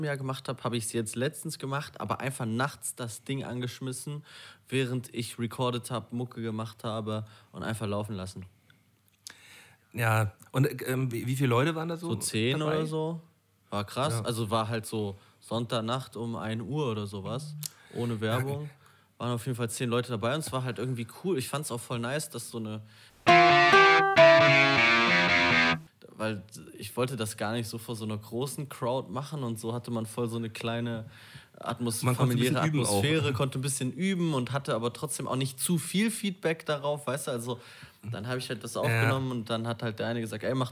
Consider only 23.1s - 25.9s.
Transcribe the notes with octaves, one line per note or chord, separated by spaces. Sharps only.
E3 F4
D3
E3 G4
D3 E4
D3
C#3
A#2
F2
F2
E2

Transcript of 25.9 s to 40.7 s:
weil ich wollte das gar nicht so vor so einer großen Crowd machen und so hatte man voll so eine kleine Atmos Man konnte ein familiäre bisschen üben auch. Atmosphäre, konnte ein bisschen üben und hatte aber trotzdem auch nicht zu viel Feedback darauf, weißt du, also dann habe ich halt das aufgenommen und dann hat halt der eine gesagt, ey, mach